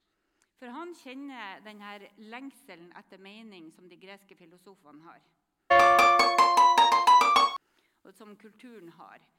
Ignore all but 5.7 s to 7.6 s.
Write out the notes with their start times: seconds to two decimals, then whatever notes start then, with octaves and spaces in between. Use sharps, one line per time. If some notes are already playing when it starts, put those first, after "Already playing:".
Already playing: F4 C#5
5.79 D6
5.99 D6
6.19 C#6
6.38 C6
6.57 B5
6.78 A#5
6.92 C6
7.07 B5
7.21 D6
7.36 C#6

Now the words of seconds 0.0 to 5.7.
For han kjenner denne lengselen etter mening som de greske filosofene har,